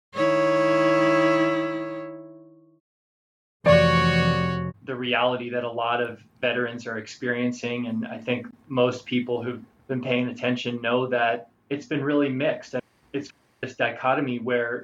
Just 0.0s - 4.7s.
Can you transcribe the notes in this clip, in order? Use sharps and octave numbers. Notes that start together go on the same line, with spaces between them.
D#3 E4 C#5
F1 E3 F#4 C#5 D5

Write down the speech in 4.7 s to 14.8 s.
the reality that a lot of veterans are experiencing. And I think most people who've been paying attention know that it's been really mixed. It's this dichotomy where